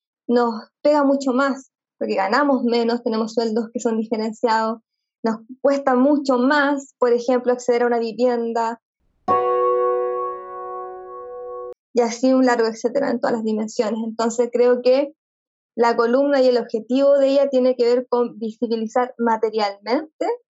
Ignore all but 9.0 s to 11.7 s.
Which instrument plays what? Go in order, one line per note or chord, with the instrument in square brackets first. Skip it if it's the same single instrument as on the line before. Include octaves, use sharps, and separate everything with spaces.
[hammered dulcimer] F#4 B4 C#5